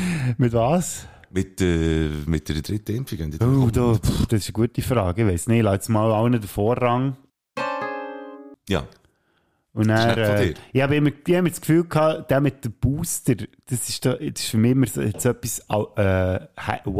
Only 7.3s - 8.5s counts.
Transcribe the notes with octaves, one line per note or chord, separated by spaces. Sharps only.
C#4 D4 C5 A5
G#4